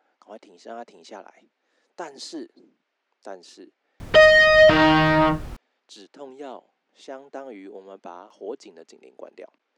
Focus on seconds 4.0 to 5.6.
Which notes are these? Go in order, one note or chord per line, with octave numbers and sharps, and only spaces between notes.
D#5
D#3